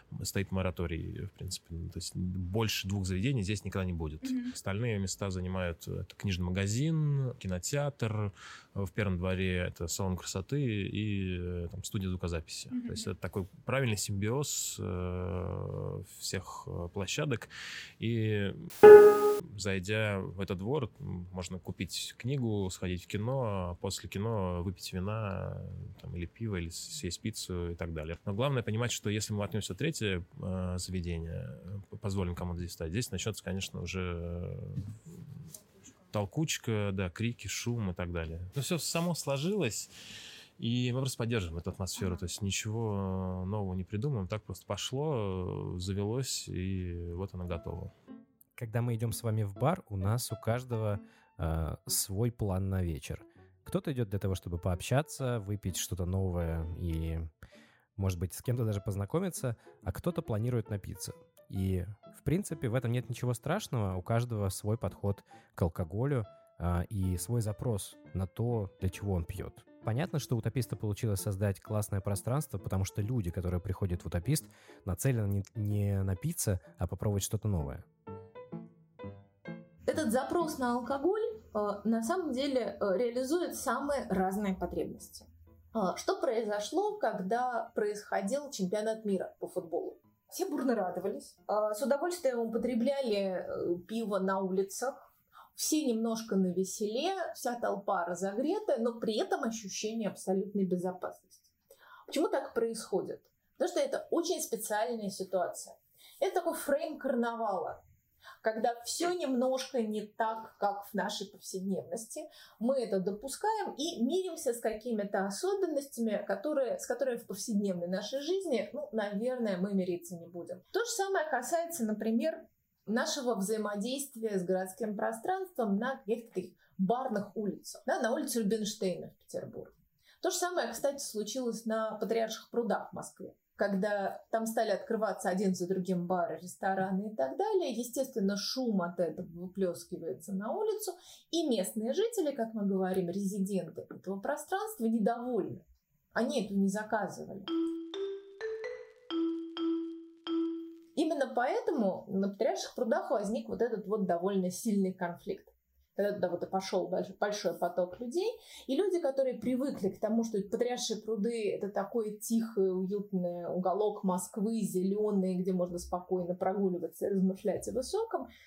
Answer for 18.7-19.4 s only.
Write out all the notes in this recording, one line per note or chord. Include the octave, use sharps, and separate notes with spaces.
G#4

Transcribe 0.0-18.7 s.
стоит мораторий в принципе. Ну, то есть больше двух заведений здесь никогда не будет. Mm-hmm. Остальные места занимают э, это книжный магазин, кинотеатр, в первом дворе это салон красоты и там, студия звукозаписи. Mm-hmm. То есть это такой правильный симбиоз всех площадок. И